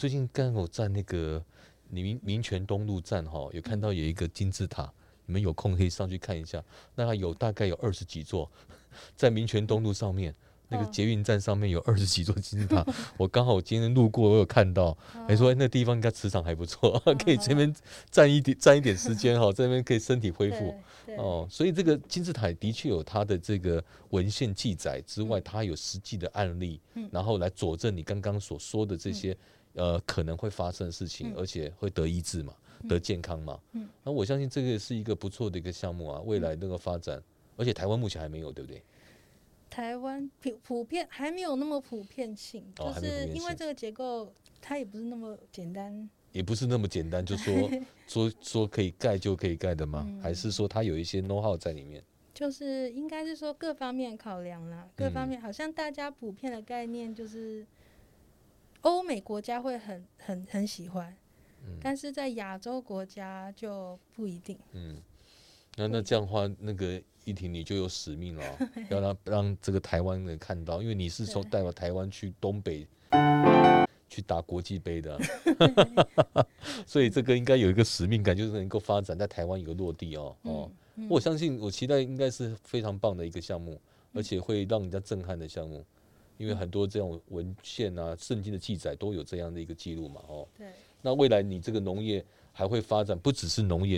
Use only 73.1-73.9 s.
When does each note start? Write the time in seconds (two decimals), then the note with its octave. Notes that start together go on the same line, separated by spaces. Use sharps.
73.12 D3 F#5
73.43 F3 A3 C4
73.53 G5
73.64 F#5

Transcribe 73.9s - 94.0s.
去打国际杯的啊、所以这个应该有一个使命感，就是能够发展在台湾有个落地哦哦。嗯嗯我相信，我期待应该是非常棒的一个项目，而且会让人家震撼的项目，因为很多这种文献啊、圣经的记载都有这样的一个记录嘛哦。对那未来你这个农业还会发展，不只是农业。